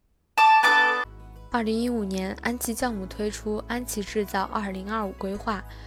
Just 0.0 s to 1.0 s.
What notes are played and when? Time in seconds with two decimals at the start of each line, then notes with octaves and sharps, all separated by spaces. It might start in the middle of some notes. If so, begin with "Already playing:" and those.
0.38 A5 D6
0.63 B3 D4 A4 A5 D6